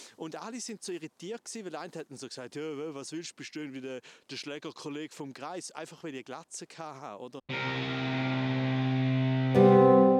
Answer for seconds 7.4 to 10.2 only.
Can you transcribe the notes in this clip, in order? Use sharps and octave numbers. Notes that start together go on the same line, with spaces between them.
C3 A#4
G3 B3 C4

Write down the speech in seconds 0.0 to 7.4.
Und alle sind so irritiert gewesen, weil einer hat dann so gesagt, ja, was willst du, bist du wie der, der Schlägerkollege vom Kreis? Einfach weil ich Glatze hatte, oder?